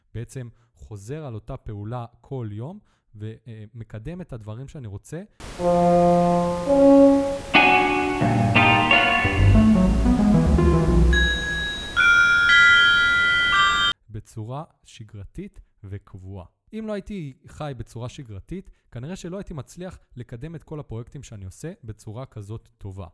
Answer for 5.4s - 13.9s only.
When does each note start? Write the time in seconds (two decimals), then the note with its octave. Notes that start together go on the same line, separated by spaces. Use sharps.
5.61 F3
6.67 C#4
7.55 D4 F#4 F#5 G#5
8.21 D2 G2 A#2
8.55 A#3 D#4 F4 G4 A4
8.91 B3 F4 C#5
9.24 G2
9.39 G#1
9.55 A3
9.75 F#3
9.87 A1
10.05 B3
10.19 G#3
10.34 E3
10.46 D2
10.58 F4
10.73 E3
10.88 B1
11.13 G#6
11.97 F6 F#6 D7
12.49 F6 G#6 B6 G7
13.52 D6 G6 G7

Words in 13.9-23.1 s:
בצורה שגרתית וקבועה. אם לא הייתי חי בצורה שגרתית, כנראה שלא הייתי מצליח לקדם את כל הפרויקטים שאני עושה בצורה כזאת טובה.